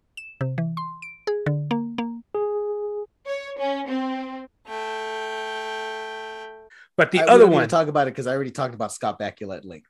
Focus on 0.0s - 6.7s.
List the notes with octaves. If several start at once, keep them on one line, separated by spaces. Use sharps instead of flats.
E7
C3
E3
C6
D7
G#4
D3
A#3
A#3
G#4
C#5
C#4
C4
A3 G5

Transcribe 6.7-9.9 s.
But the I- other don't need to one, talk about it because I already talked about Scott Bakula at length.